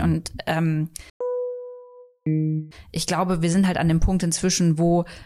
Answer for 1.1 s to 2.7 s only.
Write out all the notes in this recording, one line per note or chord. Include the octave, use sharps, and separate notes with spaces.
B4
D#3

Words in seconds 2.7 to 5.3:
ich glaube, wir sind halt an dem Punkt inzwischen, wo